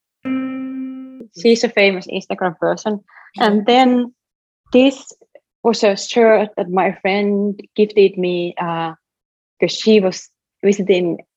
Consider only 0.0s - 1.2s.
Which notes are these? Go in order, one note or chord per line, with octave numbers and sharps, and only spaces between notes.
C4